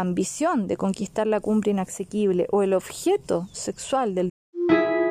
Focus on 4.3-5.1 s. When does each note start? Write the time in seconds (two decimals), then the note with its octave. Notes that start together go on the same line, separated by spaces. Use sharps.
4.55 F4
4.69 E4 G#4 B6